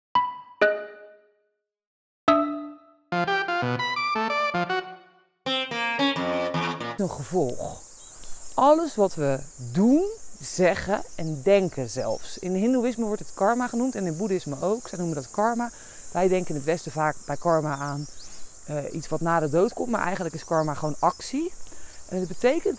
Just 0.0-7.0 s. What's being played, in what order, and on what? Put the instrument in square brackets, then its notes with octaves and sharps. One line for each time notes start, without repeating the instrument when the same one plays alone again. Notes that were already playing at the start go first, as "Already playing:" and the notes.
[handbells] B5
G#4 D#5 F#6
D4 E5 D#6 E6
[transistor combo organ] F3
G4
F4
B2
B5
D6
A3
D5
F3
F#4
[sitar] C4
A#3
C#4
F2
E2
A#2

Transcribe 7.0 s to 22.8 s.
een gevolg. Alles wat we doen, zeggen en denken zelfs. In Hindoeïsme wordt het karma genoemd en in Boeddhisme ook. Zij noemen dat karma. Wij denken in het Westen vaak bij karma aan uh, iets wat na de dood komt, maar eigenlijk is karma gewoon actie. En het betekent